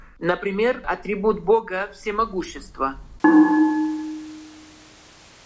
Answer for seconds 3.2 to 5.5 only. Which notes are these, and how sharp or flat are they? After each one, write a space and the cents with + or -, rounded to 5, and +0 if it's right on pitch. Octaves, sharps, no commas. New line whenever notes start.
D#4 -10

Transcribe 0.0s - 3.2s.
Например, атрибут Бога— всемогущество.